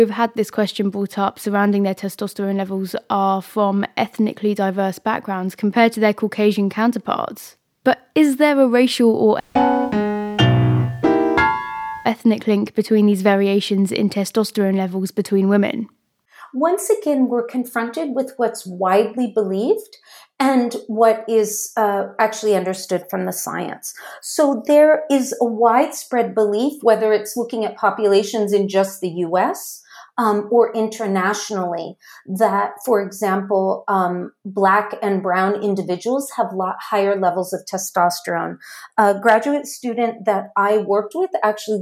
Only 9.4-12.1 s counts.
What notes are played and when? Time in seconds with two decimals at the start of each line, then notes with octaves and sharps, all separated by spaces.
9.55 B3 C#4 F#5 G#5 A5
9.92 G#3
10.39 B1 G#2 B2 A6 F7 G7
11.03 A#3 D#4 E4 G4
11.37 A5 B5 C#6 F6 G#6 C7